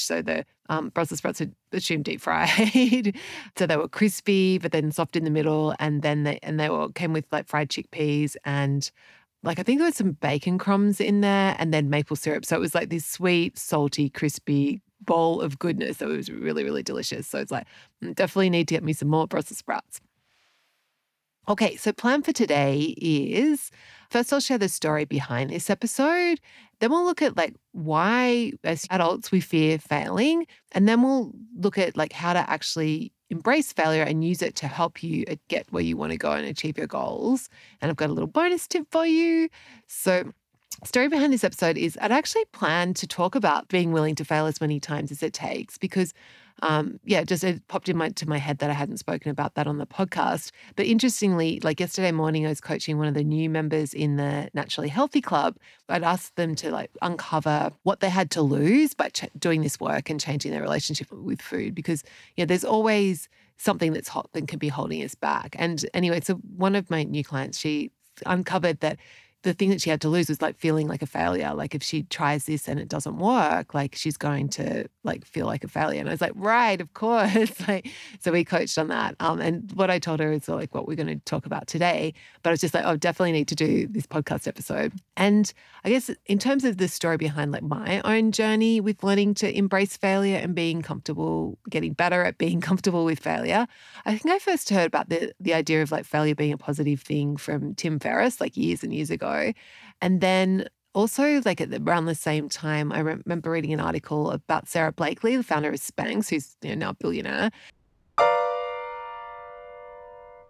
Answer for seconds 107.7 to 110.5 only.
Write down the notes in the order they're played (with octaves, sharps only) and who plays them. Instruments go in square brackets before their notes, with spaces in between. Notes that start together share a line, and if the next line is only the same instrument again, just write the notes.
[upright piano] B4 D5 F5 A#5 D6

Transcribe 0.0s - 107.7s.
So the um, Brussels sprouts are assumed deep fried, so they were crispy but then soft in the middle, and then they and they were came with like fried chickpeas and like I think there was some bacon crumbs in there, and then maple syrup. So it was like this sweet, salty, crispy bowl of goodness. So it was really, really delicious. So it's like mm, definitely need to get me some more Brussels sprouts. Okay, so plan for today is first I'll share the story behind this episode. Then we'll look at like why as adults we fear failing, and then we'll look at like how to actually embrace failure and use it to help you uh, get where you want to go and achieve your goals. And I've got a little bonus tip for you. So story behind this episode is I'd actually planned to talk about being willing to fail as many times as it takes because um, yeah, just it popped in my to my head that I hadn't spoken about that on the podcast. But interestingly, like yesterday morning, I was coaching one of the new members in the Naturally Healthy Club. I'd asked them to like uncover what they had to lose by ch- doing this work and changing their relationship with food, because yeah, there's always something that's hot that can be holding us back. And anyway, so one of my new clients, she uncovered that the thing that she had to lose was like feeling like a failure. Like if she tries this and it doesn't work, like she's going to like feel like a failure. And I was like, right, of course. like so we coached on that. Um, and what I told her is like what we're going to talk about today. But I was just like, oh, definitely need to do this podcast episode. And I guess in terms of the story behind like my own journey with learning to embrace failure and being comfortable, getting better at being comfortable with failure, I think I first heard about the the idea of like failure being a positive thing from Tim Ferriss like years and years ago. And then also, like at the, around the same time, I remember reading an article about Sara Blakely, the founder of Spanx, who's you know, now a billionaire,